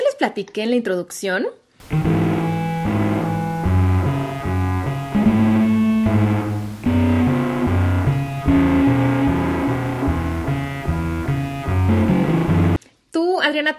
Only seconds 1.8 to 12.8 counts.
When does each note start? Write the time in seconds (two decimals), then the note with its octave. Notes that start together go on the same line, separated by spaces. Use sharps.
1.93 D#3
2.04 G#2 E3
2.85 G#2
3.65 F#2
4.06 C#3
4.45 F#2
4.86 C#3
5.15 G#3
5.26 G#2 A3
6.06 G#2
6.86 F#2 B3
7.27 C#3
7.66 F#2
8.07 C#3
8.47 E2 C#4
8.87 B2
9.27 E2
9.67 B2
10.07 E2
10.48 C#3
10.88 E2
11.28 C#3
11.68 F#2
11.88 A3
12.08 C#3 F#3
12.28 E3
12.48 F#2 E3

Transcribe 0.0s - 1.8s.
les platiqué en la introducción,